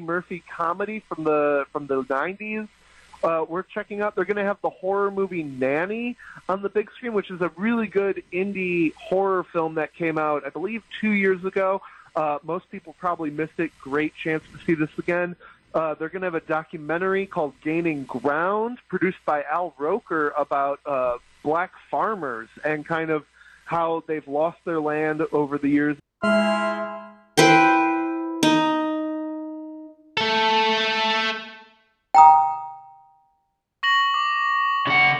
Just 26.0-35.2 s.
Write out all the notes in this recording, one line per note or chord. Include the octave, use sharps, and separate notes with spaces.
G#3 E4 F4 G#4 E5 C6 F6
E4 B4 C5 G5
D#4
A3 A4
G5 A#5 D#6
C#6 A#6 F#7
D6
C#3 F#5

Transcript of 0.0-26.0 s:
Murphy comedy from the from the 90s. Uh, we're checking out. They're going to have the horror movie Nanny on the big screen, which is a really good indie horror film that came out, I believe, two years ago. Uh, most people probably missed it. Great chance to see this again. Uh, they're going to have a documentary called Gaining Ground, produced by Al Roker, about uh, black farmers and kind of how they've lost their land over the years